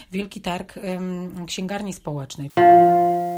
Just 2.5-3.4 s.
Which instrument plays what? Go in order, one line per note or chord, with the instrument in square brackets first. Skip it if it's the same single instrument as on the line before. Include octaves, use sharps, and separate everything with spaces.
[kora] F3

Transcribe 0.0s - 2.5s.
Wielki Targ Księgarni Społecznej.